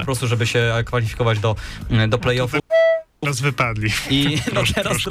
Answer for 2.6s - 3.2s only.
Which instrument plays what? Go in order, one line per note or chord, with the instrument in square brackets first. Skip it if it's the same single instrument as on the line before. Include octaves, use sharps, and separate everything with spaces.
[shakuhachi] E5